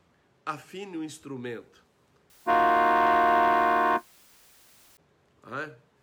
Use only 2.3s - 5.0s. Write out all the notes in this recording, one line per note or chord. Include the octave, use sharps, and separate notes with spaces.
A#3 D#4 F4 F#4